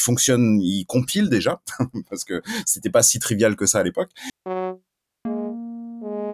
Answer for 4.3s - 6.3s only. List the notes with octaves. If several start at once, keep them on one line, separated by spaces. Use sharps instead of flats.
F#3
G#3 A#3
G#3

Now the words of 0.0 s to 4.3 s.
fonctionne, il compile déjà, parce que c'était pas si trivial que ça à l'époque,